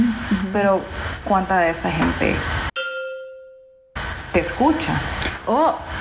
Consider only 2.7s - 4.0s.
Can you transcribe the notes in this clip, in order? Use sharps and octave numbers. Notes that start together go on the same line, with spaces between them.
C5 F6 E7 F7 G7